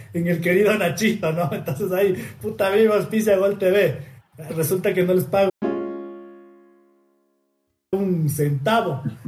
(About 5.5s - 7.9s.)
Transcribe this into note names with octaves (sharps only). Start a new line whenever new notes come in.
G#3 C#4 F4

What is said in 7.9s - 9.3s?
un centavo.